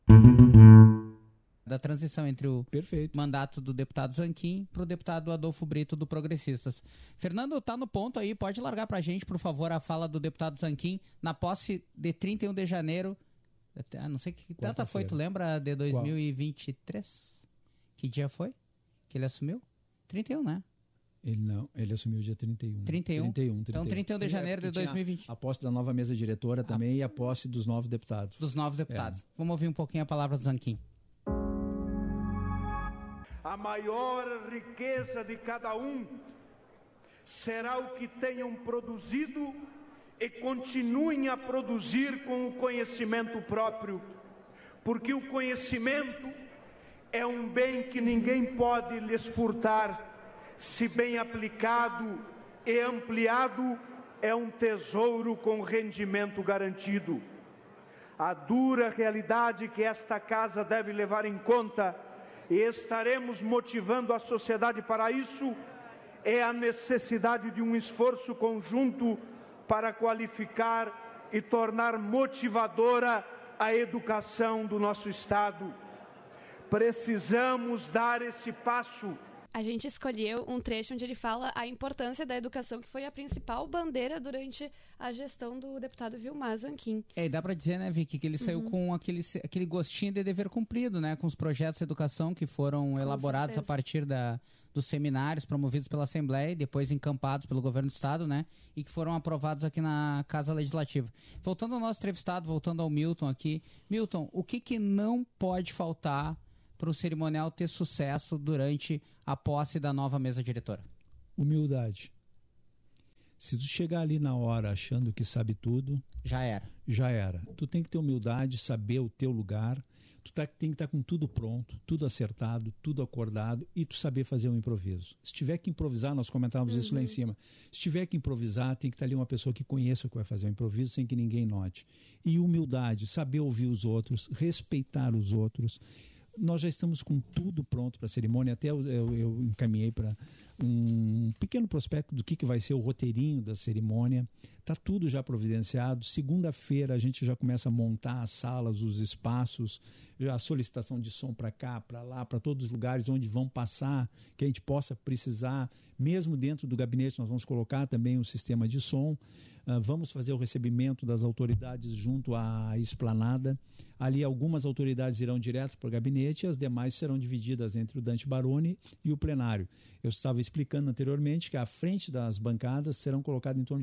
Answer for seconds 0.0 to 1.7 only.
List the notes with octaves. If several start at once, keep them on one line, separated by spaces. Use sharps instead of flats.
A2
B2
B2
A2